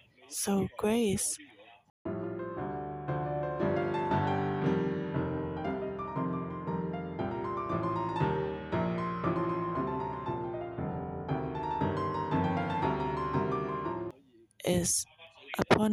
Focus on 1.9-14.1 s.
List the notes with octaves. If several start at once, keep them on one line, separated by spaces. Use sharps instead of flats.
A#1 A2 G3 F4
F4
C5
D2 D3 G3
D2 D3 F3 C5
D5
C5
G1 G2 F3 D5
F5
A5
G1 G2 D3 G3 A5
G5
F2 D#3 G3
F1 D#2 D#3
G5
C2 C3 G3 F5
D#5
D6
A#5
F1 F2 C3 D#3 C6
D6
C6
F1 F2 D#3 G3 A#5
F5
C2 A#2 G3 G5
A#5
C6
D6
A1 A2 F3 D6
C6
A#5
A#5
A5
D#2 D#3 G3 A#5
A#1 A#2 F3 A#5
C6
A1 A2 F3 D6
C6
C6
C6
D2 C3 G3 C6
A5
A#5
C6
C2 A#2 F3 A5
G5
D#5
F5
F1 D#2 D3 G3
D2 C3 D#3 G5
A5
A#5
A5
G1 G2 D#3 A#5
C6
A#5
G1 F2 D#3 A5
G5
F5
A5
D2 C3 G3 A#5
A#5
C6
D2 C3 D#3 G3 A#5
D6
C6
A2 F3 A#5